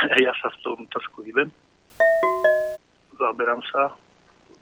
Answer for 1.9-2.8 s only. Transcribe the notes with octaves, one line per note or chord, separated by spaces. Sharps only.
E5
F#4
D#5